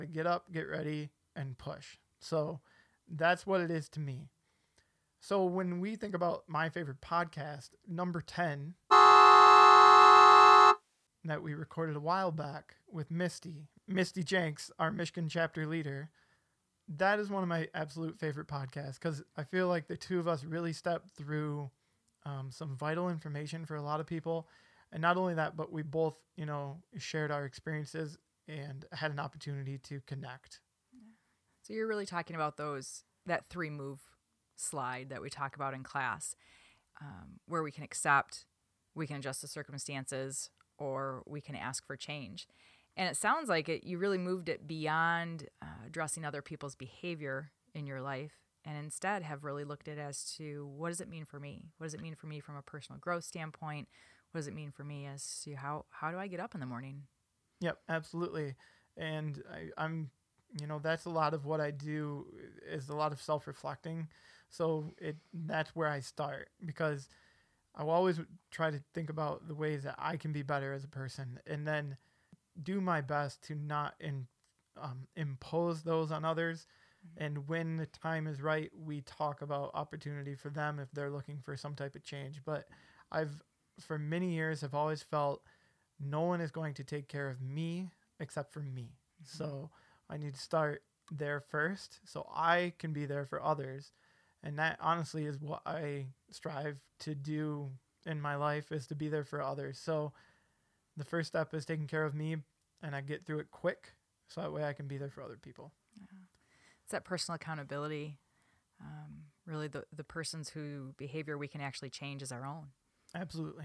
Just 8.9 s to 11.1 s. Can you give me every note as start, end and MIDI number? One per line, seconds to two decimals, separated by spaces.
8.91 10.70 66
8.91 10.70 68
8.91 10.70 81
8.91 10.70 84
8.91 10.70 88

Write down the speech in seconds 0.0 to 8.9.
to get up, get ready, and push. So that's what it is to me. So when we think about my favorite podcast, number 10